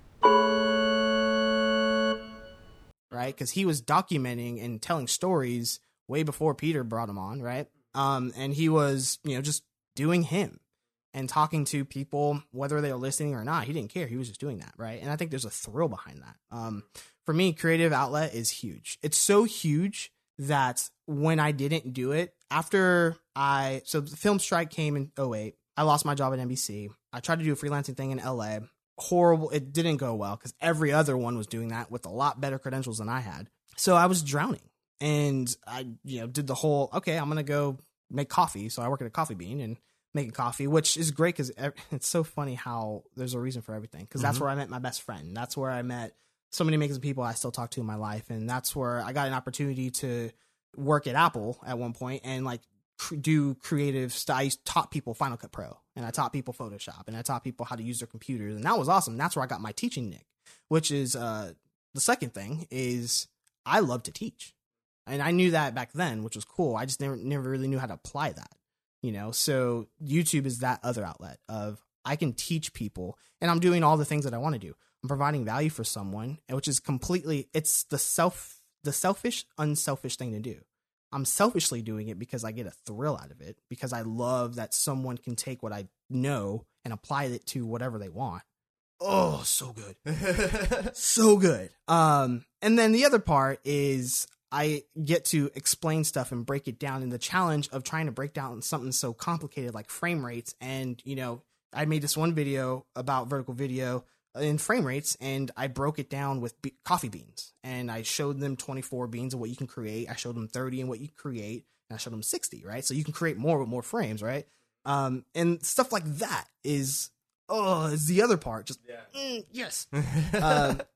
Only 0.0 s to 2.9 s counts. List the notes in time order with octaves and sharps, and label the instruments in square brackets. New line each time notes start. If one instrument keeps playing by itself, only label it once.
[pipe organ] A3 C#5 F#6 [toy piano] G#4 B5